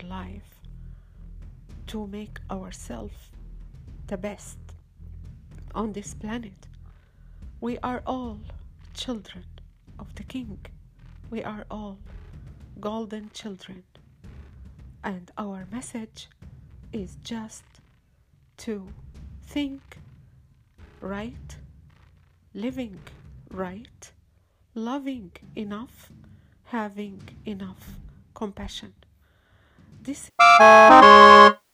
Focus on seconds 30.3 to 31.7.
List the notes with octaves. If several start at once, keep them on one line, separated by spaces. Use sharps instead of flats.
F5 D6 E6
A3 G#5
C4 D#4
G#3 C#5 C6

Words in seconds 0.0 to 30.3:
life to make ourselves the best on this planet we are all children of the king we are all golden children and our message is just to think right, living right, loving enough, having enough compassion. This